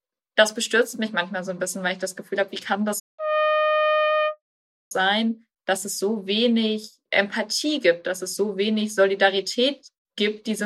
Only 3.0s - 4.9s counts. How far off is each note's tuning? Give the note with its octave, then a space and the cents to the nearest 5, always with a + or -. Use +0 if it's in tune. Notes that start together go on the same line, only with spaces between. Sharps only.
D#5 -25